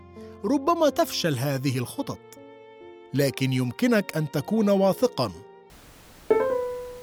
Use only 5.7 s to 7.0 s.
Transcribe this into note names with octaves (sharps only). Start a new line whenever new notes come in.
A4
C5
B4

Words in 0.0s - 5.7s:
ربما تفشل هذه الخطط. لكن يمكنك أن تكون واثقا